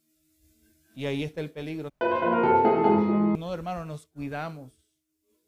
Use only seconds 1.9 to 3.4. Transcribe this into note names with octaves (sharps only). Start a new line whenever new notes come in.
A#2 B4
C5
F3 A#3 B4
A#4
C3 A4
E3 A3 C4 G#4
A4
G#2 G#4
E3 G#3